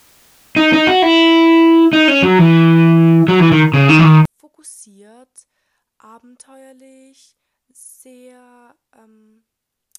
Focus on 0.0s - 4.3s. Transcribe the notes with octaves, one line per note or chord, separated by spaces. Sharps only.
D#4
D#4
F#4
E4
D#4
C#4
F#3
E3
F#3
E3
D#3
C#3
D#3
E3
D#3